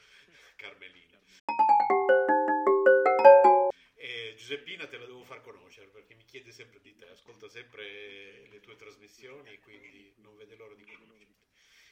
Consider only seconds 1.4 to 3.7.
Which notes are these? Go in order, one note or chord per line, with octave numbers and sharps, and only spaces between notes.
A#5
A5
G#5
G5
G4 F#5
C5
D#4
D#4
G4
C5
A#4 F#5
A#5
C#5 A5
F#4 G#5